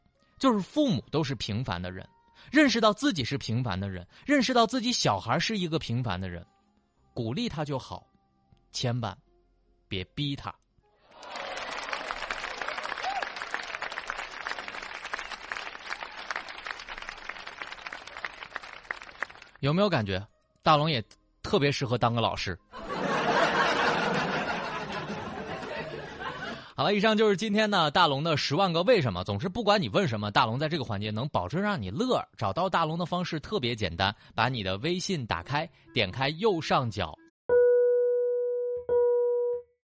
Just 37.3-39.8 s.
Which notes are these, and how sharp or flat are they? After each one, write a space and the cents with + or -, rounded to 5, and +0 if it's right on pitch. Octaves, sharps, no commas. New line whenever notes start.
B4 -20
B4 -35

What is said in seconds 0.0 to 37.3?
就是父母都是平凡的人，认识到自己是平凡的人，认识到自己小孩是一个平凡的人，鼓励他就好，千万别逼他。有没有感觉大龙也特别适合当个老师？好了，以上就是今天呢大龙的十万个为什么。总之，不管你问什么，大龙在这个环节能保证让你乐。找到大龙的方式特别简单，把你的微信打开，点开右上角